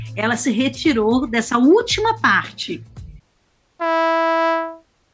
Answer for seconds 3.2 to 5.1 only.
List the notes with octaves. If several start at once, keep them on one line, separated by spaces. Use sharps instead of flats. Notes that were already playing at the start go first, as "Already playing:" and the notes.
E4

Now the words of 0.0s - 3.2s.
ela se retirou dessa última parte.